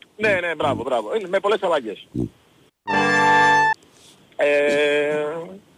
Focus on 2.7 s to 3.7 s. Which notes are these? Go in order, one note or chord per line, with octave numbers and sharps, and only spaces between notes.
G2 D3 G3 A#3 A5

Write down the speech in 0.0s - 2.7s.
Ναι, ναι, μπράβο, μπράβο. Είναι με πολλές αλλαγές.